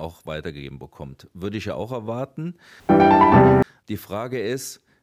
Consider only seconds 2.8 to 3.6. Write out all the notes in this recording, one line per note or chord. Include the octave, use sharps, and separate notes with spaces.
G2 E3 G3 G5
G5
A5
B5
E2 C3 G3 A5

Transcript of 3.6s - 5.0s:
Die Frage ist,